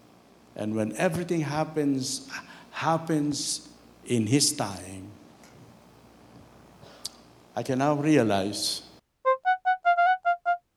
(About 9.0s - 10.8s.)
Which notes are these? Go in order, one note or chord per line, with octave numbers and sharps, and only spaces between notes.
C5
F#5
F#5
F5
F5
F#5
F5
F5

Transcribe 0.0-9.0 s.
And when everything happens happens in his time, I can now realize